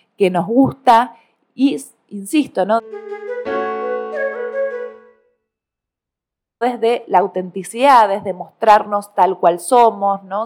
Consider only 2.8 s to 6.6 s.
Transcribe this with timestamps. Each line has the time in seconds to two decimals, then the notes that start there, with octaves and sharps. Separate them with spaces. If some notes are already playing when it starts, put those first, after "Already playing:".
Already playing: A3
2.91 G#4
3.09 G#4
3.27 B4
3.45 A3 C#4 F#4 C#5
3.81 B4
4.12 D#5
4.17 C#5
4.32 A4
4.35 B4
4.52 C#5
4.71 B4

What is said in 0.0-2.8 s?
que nos gusta y, insisto, ¿no?